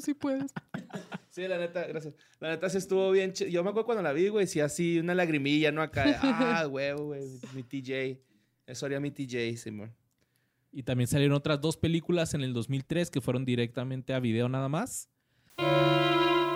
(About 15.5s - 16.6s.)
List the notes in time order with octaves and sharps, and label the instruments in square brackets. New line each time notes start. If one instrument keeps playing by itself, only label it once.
[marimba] D3 C#5 [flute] E4 [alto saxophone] F4